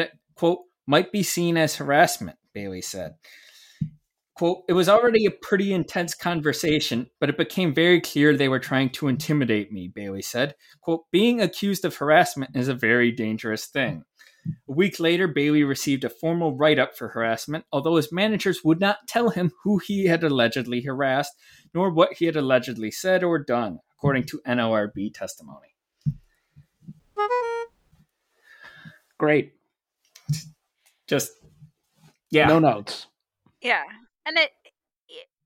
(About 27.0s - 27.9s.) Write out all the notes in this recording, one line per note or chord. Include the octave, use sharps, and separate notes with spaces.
G#4
B4
A#4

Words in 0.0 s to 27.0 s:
it, quote, might be seen as harassment, Bailey said. Quote, it was already a pretty intense conversation, but it became very clear they were trying to intimidate me, Bailey said. Quote, being accused of harassment is a very dangerous thing. A week later, Bailey received a formal write up for harassment, although his managers would not tell him who he had allegedly harassed, nor what he had allegedly said or done, according to NLRB testimony.